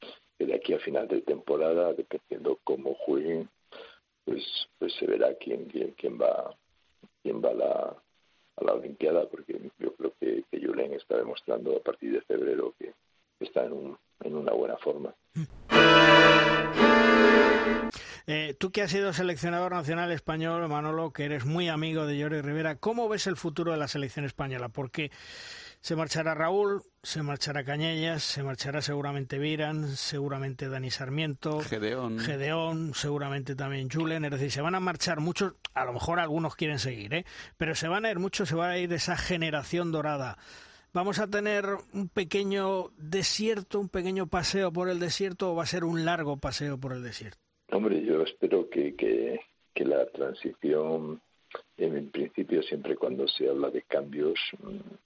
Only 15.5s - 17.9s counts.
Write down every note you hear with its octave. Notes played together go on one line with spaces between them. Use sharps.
D#3 A3 E4 B4 D5 E5
A3 A#3 C4 D4 E4 G#4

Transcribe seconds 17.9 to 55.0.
Eh, tú que has sido seleccionador nacional español, Manolo, que eres muy amigo de Jordi Rivera, ¿cómo ves el futuro de la selección española? Porque se marchará Raúl, se marchará Cañellas, se marchará seguramente Viran, seguramente Dani Sarmiento, Gedeón, Gedeón seguramente también Julen. Es decir, se van a marchar muchos, a lo mejor algunos quieren seguir, ¿eh? pero se van a ir muchos, se va a ir esa generación dorada. ¿Vamos a tener un pequeño desierto, un pequeño paseo por el desierto o va a ser un largo paseo por el desierto? Hombre, yo espero que, que, que la transición, en principio, siempre cuando se habla de cambios, mm,